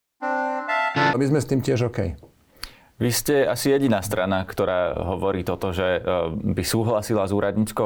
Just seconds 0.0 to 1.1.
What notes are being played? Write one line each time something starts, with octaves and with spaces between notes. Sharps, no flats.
C4 D4
E5 F5 A5
C#3 E3 D4 F4 A4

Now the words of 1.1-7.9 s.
a my sme s tým tiež OK. Vy ste asi jediná strana, ktorá hovorí toto, že e, by súhlasila s úradníckou